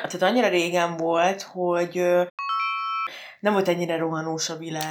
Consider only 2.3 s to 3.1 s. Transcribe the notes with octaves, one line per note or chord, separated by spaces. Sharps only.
C#6
E6
D7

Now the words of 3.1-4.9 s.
nem volt ennyire rohanós a világ.